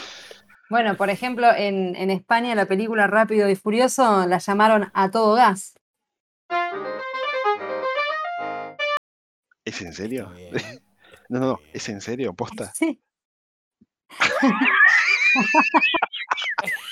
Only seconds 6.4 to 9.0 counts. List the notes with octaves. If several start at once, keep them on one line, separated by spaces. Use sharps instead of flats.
F4
D2 D3 G#3 D#4 G4
C5
C5
C5
D5
C5
G#4
G#2 G3 A#3 D#4
C5
C5
D5
D#5
F5
G#2 D#3 G#3 C4
D5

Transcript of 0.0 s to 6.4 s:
Bueno, por ejemplo, en, en España la película Rápido y Furioso la llamaron A Todo Gas.